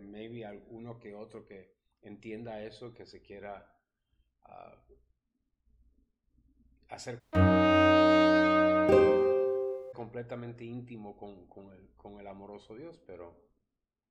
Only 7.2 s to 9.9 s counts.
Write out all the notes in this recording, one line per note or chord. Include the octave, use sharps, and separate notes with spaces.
F#2 D#4
G4 C5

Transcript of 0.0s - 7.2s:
maybe alguno que otro que entienda eso, que se quiera ah, hacer